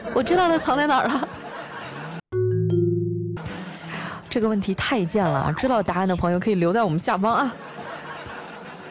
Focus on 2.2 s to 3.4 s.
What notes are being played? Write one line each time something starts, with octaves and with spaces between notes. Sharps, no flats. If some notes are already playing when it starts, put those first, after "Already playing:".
A2 F#4
E3
F#3 F4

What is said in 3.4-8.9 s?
这个问题太贱了，知道答案的朋友可以留在我们下方啊。